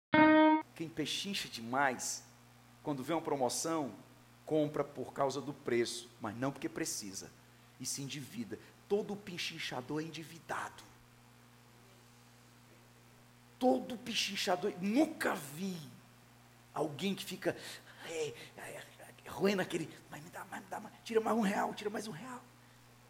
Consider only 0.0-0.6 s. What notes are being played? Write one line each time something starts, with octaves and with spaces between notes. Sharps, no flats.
D#4